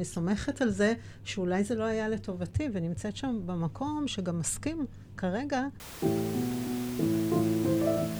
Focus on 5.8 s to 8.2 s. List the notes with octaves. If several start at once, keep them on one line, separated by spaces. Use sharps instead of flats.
A2 E3 G4
B2
B2
A2 E3
A2 E3 F4
A2 E3 C5
D5
E5
E3 E5
A2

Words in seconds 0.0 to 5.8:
סומכת על זה שאולי זה לא היה לטובתי, ונמצאת שם במקום שגם מסכים כרגע